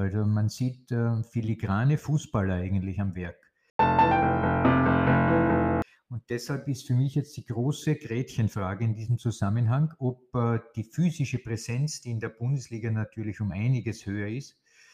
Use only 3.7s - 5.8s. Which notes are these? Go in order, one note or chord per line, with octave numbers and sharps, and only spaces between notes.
F1 A5
E3 A5
G5
F1
F1
C3
F1
F1
E3
F1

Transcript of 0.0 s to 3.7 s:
Also man sieht äh, filigrane Fußballer eigentlich am Werk.